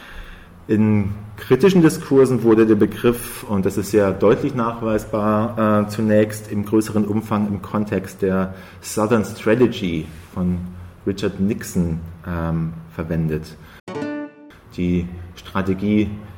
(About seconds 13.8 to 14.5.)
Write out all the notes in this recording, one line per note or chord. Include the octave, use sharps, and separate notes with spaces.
F#3
D3
D4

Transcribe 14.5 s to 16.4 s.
die Strategie